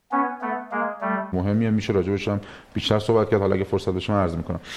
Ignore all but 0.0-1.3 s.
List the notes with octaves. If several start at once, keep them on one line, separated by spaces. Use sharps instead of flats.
B3 C#4
A3 B3
G#3 A#3
G3 A3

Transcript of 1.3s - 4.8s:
مهمیه. میشه راجبش هم بیشتر صحبت کرد. حالا اگه فرصت بشه من عرض می‌کنم.